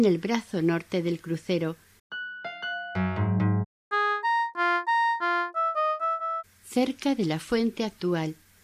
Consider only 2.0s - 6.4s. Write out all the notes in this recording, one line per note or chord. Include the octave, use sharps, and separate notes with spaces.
F#6
F5
F#6
F#2
G#2
G#2
G#4
A#5
F4
A#5
F4
E5
D#5
E5
E5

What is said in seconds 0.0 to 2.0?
el brazo norte del crucero,